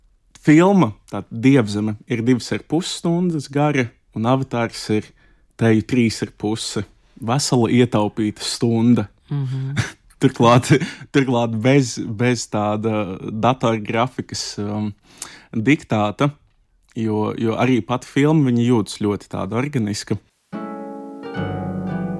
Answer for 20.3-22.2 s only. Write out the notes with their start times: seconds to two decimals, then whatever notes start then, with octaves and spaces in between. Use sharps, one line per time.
20.52 G#3 A3 C#4 E4
21.23 G4 A#4
21.34 G1 D#3 F#3 G#3 F#5
21.87 E3 B3 G4